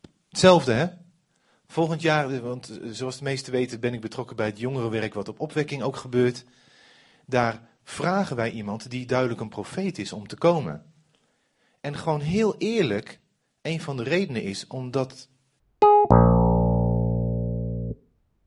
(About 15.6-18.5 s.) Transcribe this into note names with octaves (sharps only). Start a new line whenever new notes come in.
G#4
A#1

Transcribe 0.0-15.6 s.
hetzelfde, hè? Volgend jaar, want zoals de meesten weten, ben ik betrokken bij het jongerenwerk, wat op opwekking ook gebeurt. Daar vragen wij iemand die duidelijk een profeet is om te komen. En gewoon heel eerlijk, een van de redenen is omdat